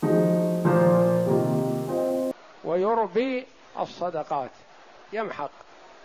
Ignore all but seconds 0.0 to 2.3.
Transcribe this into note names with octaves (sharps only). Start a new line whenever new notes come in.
F3 G#3 D#4 F#4
A#2 F3 A#3 F4 C5
C3 D#3 A#3 F4
C4 F4 C5 D#5